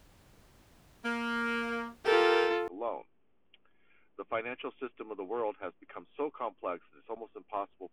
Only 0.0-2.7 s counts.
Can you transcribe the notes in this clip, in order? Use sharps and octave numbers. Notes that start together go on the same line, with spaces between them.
A#3
F4 G4 A4 A#4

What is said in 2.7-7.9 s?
a loan. The financial system of the world has become so complex that it's almost impossible